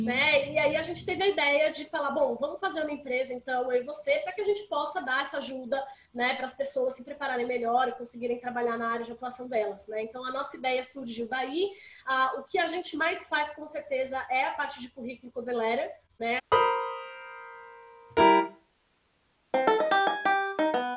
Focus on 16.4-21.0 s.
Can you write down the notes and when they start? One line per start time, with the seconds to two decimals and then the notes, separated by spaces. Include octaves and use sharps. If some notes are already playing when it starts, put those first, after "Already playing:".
16.52 A#4 C5 B5 D#6
18.17 G3 E4 A#4
19.54 C4
19.67 A4
19.80 D#5
19.91 G4
20.07 G#5
20.25 G4
20.59 D#4
20.74 B3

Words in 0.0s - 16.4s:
né? E aí a gente teve a ideia de falar, bom, vamos fazer uma empresa, então, eu e você, para que a gente possa dar essa ajuda, né, para as pessoas se prepararem melhor e conseguirem trabalhar na área de atuação delas, né? Então, a nossa ideia surgiu daí. Ah, o que a gente mais faz, com certeza, é a parte de currículo cover letter, né?